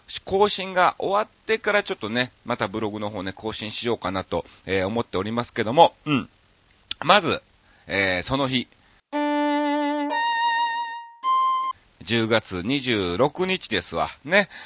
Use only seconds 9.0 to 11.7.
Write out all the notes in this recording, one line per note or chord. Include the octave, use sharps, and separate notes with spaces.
D4
A#5
C6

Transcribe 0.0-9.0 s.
更新が終わってからちょっとね、またブログの方ね、更新しようかなと、えー思っておりますけども、うん。まず、えーその日、